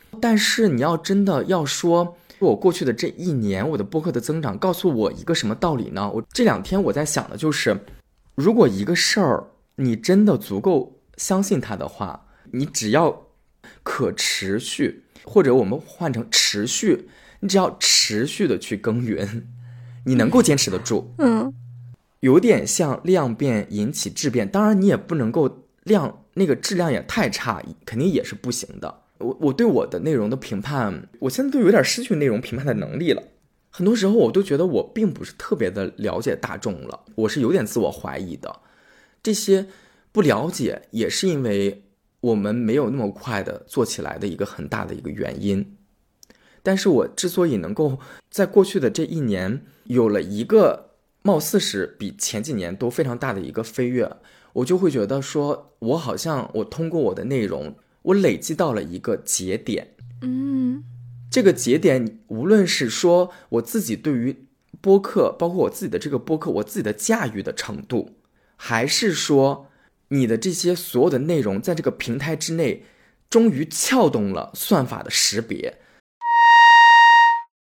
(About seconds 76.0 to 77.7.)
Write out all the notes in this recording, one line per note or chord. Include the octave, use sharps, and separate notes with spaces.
A#5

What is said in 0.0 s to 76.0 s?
但是你要真的要说，我过去的这一年，我的播客的增长告诉我一个什么道理呢？我这两天我在想的就是。如果一个事儿你真的足够相信它的话，你只要可持续，或者我们换成持续，你只要持续的去耕耘，你能够坚持得住。嗯，有点像量变引起质变，当然你也不能够量那个质量也太差，肯定也是不行的。我我对我的内容的评判，我现在都有点失去内容评判的能力了。很多时候我都觉得我并不是特别的了解大众了，我是有点自我怀疑的。这些不了解也是因为我们没有那么快的做起来的一个很大的一个原因。但是我之所以能够在过去的这一年有了一个貌似是比前几年都非常大的一个飞跃，我就会觉得说，我好像我通过我的内容，我累积到了一个节点。嗯。这个节点，无论是说我自己对于播客，包括我自己的这个播客，我自己的驾驭的程度，还是说你的这些所有的内容，在这个平台之内，终于撬动了算法的识别，